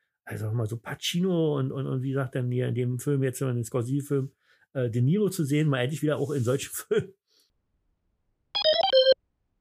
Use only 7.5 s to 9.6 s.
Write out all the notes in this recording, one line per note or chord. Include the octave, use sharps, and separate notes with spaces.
G#5
D#5
E5
G5
C5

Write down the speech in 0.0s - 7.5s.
Also mal so Pacino und, und, und wie gesagt dann hier in dem Film jetzt, in den Scorsese-Film, äh, De Niro zu sehen, mal endlich wieder auch in solchen Filmen,